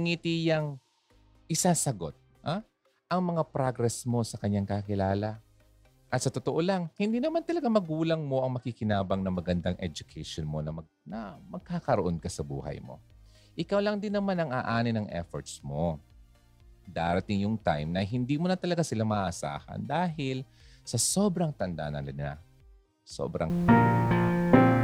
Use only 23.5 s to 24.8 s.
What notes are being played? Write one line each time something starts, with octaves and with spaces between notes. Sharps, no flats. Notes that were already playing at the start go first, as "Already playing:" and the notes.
Already playing: F3
A#2 A#3
F3
A#2 C4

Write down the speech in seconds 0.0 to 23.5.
ngiti yang isasagot ha? ang mga progress mo sa kanyang kakilala. At sa totoo lang, hindi naman talaga magulang mo ang makikinabang na magandang education mo na, mag, na magkakaroon ka sa buhay mo. Ikaw lang din naman ang aani ng efforts mo. Darating yung time na hindi mo na talaga sila maasahan dahil sa sobrang tanda na nila. Sobrang